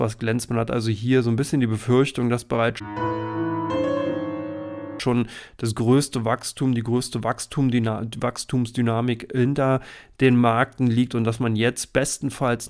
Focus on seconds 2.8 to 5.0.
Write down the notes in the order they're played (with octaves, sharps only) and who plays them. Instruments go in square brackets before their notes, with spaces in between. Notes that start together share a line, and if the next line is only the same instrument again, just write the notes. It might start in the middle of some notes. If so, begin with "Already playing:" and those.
Already playing: [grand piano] G#2
A2 B4
E3
G2 C5
C#5
C5
D#3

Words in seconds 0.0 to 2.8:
was glänzt. Man hat also hier so ein bisschen die Befürchtung, dass bereits